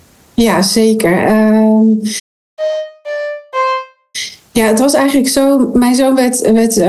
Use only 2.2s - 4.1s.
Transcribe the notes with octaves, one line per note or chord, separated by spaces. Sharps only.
D#5
D5
C5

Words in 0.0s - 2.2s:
Ja, zeker. Ehm,